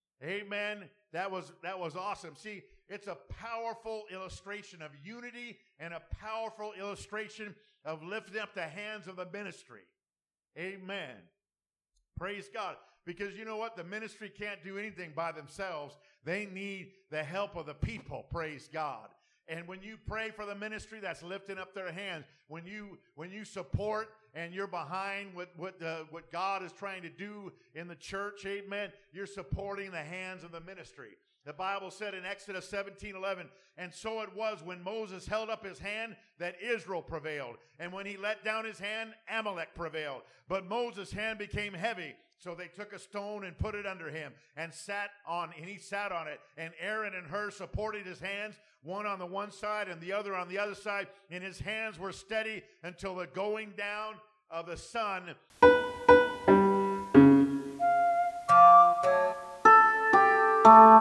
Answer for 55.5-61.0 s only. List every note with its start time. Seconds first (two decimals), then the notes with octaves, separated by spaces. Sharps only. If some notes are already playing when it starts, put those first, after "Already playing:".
55.62 B4
56.09 B4
56.48 G3
57.14 C#3
57.79 F5
58.49 F3 F5 D6
59.03 F#3 A3 C#5
59.65 A4
60.13 G4
60.65 A3